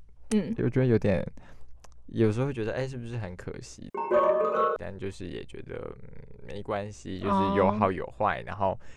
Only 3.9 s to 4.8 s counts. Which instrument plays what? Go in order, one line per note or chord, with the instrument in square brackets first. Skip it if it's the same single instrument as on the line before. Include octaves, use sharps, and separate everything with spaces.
[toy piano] G4 A#5
F#4 C#5 D5 C#6 D#6
D#5 D6
A4 D#6
A#4 C5 C#6 E6